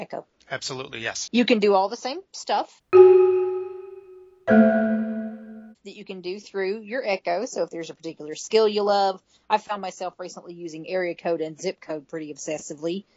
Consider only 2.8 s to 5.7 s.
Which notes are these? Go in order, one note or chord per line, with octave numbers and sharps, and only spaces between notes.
F#4 G4 G#5
A3 A#3 A4 C5 E5